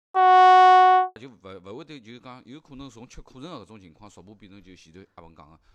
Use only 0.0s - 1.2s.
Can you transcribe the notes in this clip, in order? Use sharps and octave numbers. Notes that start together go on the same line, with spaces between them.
F#4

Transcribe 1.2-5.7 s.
就勿勿会得就是讲有可能从缺库存个搿种情况，逐步变成就前头阿文讲个，